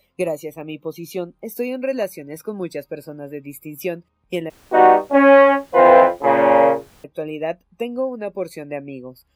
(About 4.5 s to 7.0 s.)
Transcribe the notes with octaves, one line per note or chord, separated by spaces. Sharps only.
G3 B3 D#4 F#4
C#4
F2 E3 C4 F4 B4 C5
A#2 C#3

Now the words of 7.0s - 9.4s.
actualidad tengo una porción de amigos.